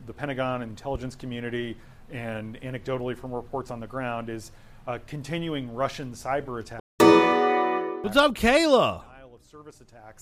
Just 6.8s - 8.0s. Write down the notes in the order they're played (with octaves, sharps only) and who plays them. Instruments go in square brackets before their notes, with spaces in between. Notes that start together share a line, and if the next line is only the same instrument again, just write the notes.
[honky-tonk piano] F#3 D5 [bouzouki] B3 [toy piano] E4 G#4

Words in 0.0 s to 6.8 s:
the Pentagon intelligence community, and anecdotally from reports on the ground, is uh, continuing Russian cyber attacks.